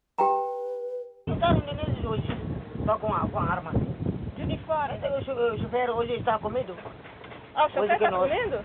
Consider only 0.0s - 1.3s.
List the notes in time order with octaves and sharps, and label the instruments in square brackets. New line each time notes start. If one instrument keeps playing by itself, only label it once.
[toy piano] G4 G5 A#5 [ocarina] B4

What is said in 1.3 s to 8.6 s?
Militares indonésios hoje. Só com a, com a arma uniforme. Então, o, chu- o chuveiro hoje está com medo. Ah, o que está comendo?